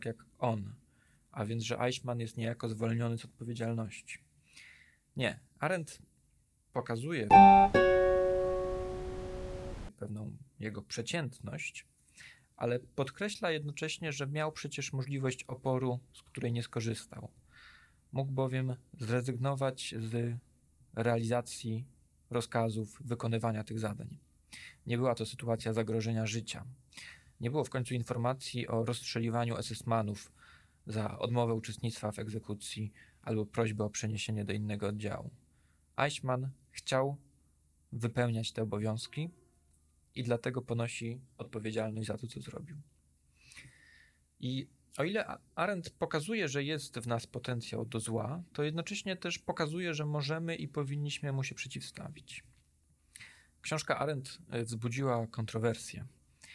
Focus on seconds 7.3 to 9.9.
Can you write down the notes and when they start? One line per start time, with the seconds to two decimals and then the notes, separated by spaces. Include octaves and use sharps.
7.31 G3 G5 A5
7.74 F#4 C#5